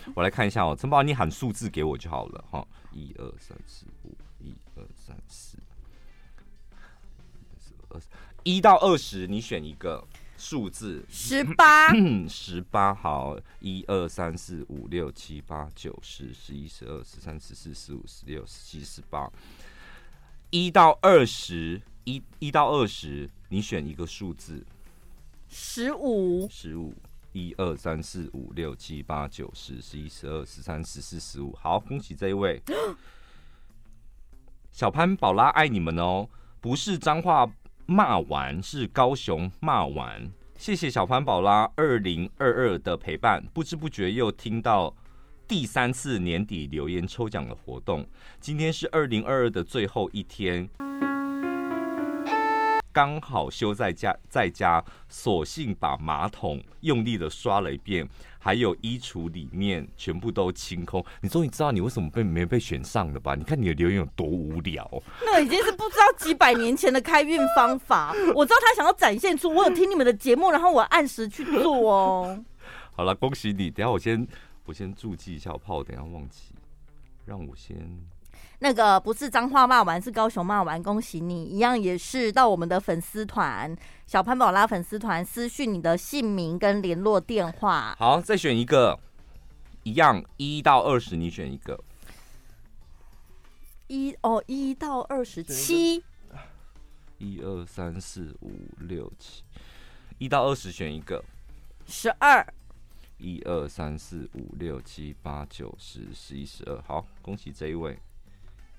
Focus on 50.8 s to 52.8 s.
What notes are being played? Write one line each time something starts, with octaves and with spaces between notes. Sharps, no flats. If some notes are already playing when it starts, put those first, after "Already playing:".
Already playing: C#4
C#4
F4
E4
D4
A4